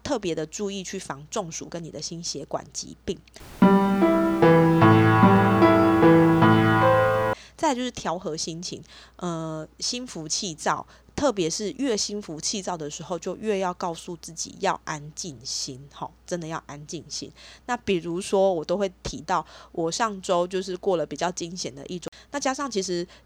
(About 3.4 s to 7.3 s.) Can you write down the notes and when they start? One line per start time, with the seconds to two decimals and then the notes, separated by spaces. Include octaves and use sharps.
3.62 G3
4.02 E4
4.42 E3
4.81 A2
5.23 G3
5.62 E4
6.02 E3
6.42 A2
6.81 C5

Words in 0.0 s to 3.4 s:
特别的注意去防中暑跟你的心血管疾病，